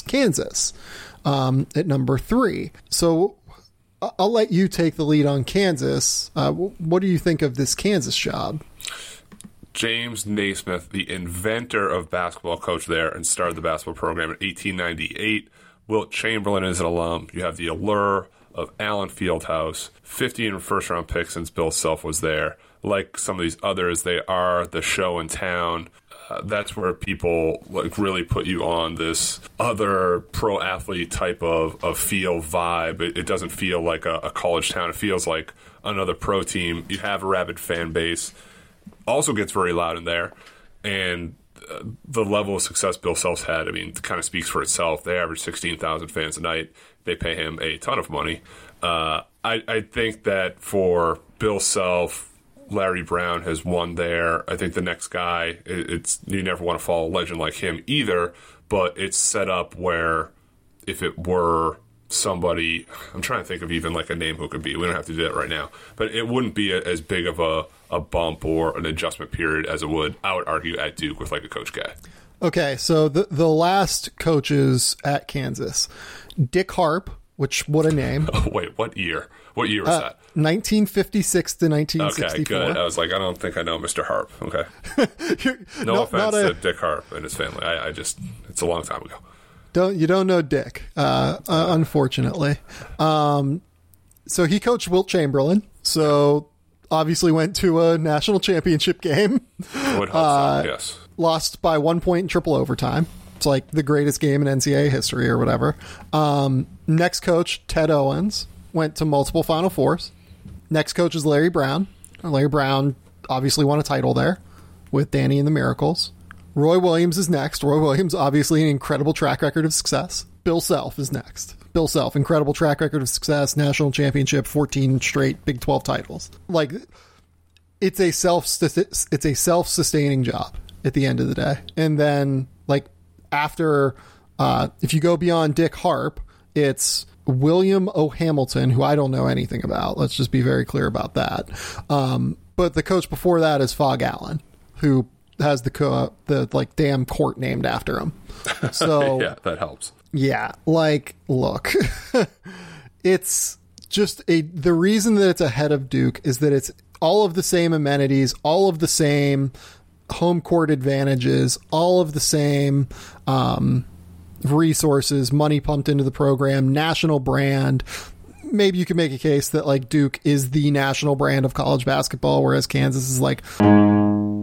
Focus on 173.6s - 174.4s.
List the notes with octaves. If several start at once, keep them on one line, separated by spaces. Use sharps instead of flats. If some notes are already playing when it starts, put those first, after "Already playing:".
Already playing: G#2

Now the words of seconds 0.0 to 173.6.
Kansas um, at number three. So I'll let you take the lead on Kansas. Uh, what do you think of this Kansas job? James Naismith, the inventor of basketball coach there and started the basketball program in 1898. Wilt Chamberlain is an alum. You have the allure of Allen Fieldhouse, 15 first round picks since Bill Self was there. Like some of these others, they are the show in town. That's where people like really put you on this other pro athlete type of, of feel vibe. It, it doesn't feel like a, a, college town. It feels like another pro team. You have a rabid fan base. Also gets very loud in there, and uh, the level of success Bill Self's had, I mean, kind of speaks for itself. They average sixteen thousand fans a night. They pay him a ton of money. Uh, I, I think that for Bill Self Larry Brown has won there. I think the next guy, it, it's you never want to follow a legend like him either, but it's set up where if it were somebody, I'm trying to think of even like a name who could be. We don't have to do that right now, but it wouldn't be a, as big of a, a bump or an adjustment period as it would, I would argue, at Duke with like a coach guy. Okay, so the the last coaches at Kansas, Dick Harp, which what a name. Oh, wait, what year? What year was Uh, that? 1956 to 1964. Okay, good. I was like, I don't think I know Mr. Harp. Okay. No, No, offense not a- to Dick Harp and his family. I, I just, it's a long time ago. Don't you don't know Dick? Uh, uh, unfortunately, um, so he coached Wilt Chamberlain. So obviously went to a national championship game, Uh, so, yes. lost by one point in triple overtime. It's like the greatest game in NCAA history or whatever. Um, next coach Ted Owens went to multiple Final Fours. Next coach is Larry Brown. Larry Brown obviously won a title there with Danny and the Miracles. Roy Williams is next. Roy Williams, obviously, an incredible track record of success. Bill Self is next. Bill Self, incredible track record of success, national championship, 14 straight Big 12 titles. Like, it's a self it's a self sustaining job at the end of the day. And then, like, after, uh, if you go beyond Dick Harp, it's William O. Hamilton, who I don't know anything about. Let's just be very clear about that. Um, but the coach before that is Phog Allen, who has the co- the like damn court named after him. So yeah, that helps. yeah, like look, it's just a the reason that it's ahead of Duke is that it's all of the same amenities, all of the same home court advantages, all of the same um, resources, money pumped into the program, national brand. Maybe you could make a case that like Duke is the national brand of college basketball, whereas Kansas is like